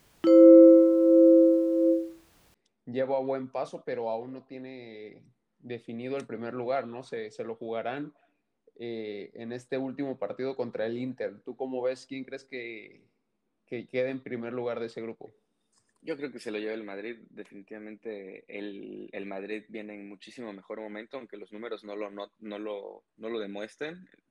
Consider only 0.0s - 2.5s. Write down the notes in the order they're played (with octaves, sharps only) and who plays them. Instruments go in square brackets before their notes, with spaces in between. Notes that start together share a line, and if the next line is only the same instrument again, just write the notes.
[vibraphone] E4 C5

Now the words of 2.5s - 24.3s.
lleva buen paso, pero aún no tiene definido el primer lugar, ¿no? Se, se lo jugarán eh, en este último partido contra el Inter. ¿Tú cómo ves? ¿Quién crees que, que quede en primer lugar de ese grupo? Yo creo que se lo lleva el Madrid. Definitivamente el, el Madrid viene en muchísimo mejor momento, aunque los números no lo, no, no lo, no lo demuestren.